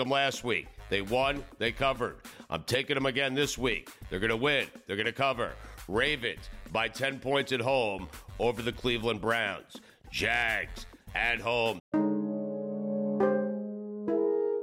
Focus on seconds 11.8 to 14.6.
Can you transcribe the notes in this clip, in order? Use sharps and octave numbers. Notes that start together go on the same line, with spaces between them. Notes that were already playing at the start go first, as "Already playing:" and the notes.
D3 G#3 D#4 C#5
G4 C5
E4 G#4 A#4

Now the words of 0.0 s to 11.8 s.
them last week. They won, they covered. I'm taking them again this week. They're going to win, they're going to cover. Ravens by 10 points at home over the Cleveland Browns. Jags at home